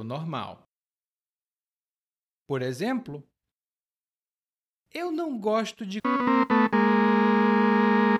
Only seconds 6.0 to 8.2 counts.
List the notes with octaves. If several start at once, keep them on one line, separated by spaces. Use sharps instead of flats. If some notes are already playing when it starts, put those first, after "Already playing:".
B3 C#4
B3
A#3 C4
A3 B3
G#3 A#3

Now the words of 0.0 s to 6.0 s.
normal. Por exemplo, eu não gosto de